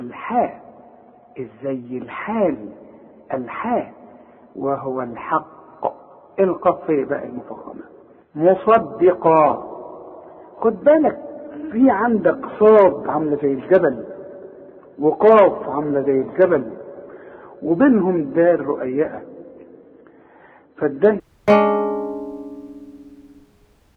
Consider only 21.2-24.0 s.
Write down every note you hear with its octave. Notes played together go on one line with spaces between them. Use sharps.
G#3 C#4 D4